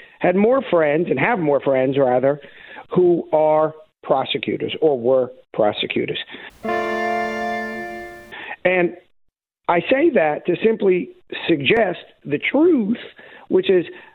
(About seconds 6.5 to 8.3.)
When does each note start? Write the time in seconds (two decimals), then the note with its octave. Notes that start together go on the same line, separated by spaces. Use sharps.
6.65 A3 F4 D5 F5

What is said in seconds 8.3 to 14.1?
And I say that to simply suggest the truth, which is